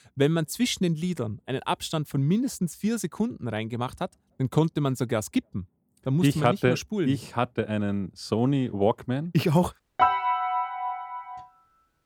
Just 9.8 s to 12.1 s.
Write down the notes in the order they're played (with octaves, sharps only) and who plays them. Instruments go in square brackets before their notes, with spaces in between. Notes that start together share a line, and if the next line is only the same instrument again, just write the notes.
[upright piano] F#5 G5 B5 E6 G6